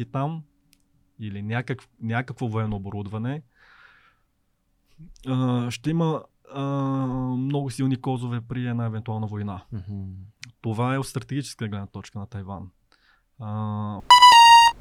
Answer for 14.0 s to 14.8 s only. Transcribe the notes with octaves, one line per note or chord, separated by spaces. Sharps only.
B5
B5
A#5
A#5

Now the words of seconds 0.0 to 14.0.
там или някакв, някакво военно оборудване, а, ще има а, много силни козове при една евентуална война. Мгм. Това е от стратегическа гледна точка на Тайван. А,